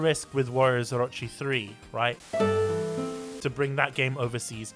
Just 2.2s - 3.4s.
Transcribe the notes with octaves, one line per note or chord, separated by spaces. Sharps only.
E5
G2 A4 D5
E3
C4